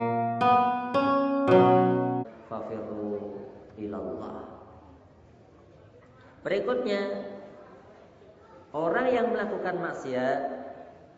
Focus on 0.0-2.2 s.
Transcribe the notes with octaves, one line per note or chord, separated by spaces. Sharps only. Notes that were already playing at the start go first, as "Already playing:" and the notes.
Already playing: A#2 A#3
B3
C#4
B2 F#3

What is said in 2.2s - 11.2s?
"Fafirru ilallah." Berikutnya Orang yang melakukan maksiat